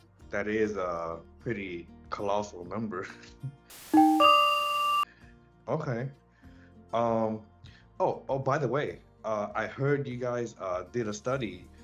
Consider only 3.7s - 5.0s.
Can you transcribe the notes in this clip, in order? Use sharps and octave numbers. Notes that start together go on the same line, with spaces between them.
D#4 G5
D5 D6 D#6 F7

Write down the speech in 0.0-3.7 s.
That is a pretty colossal number.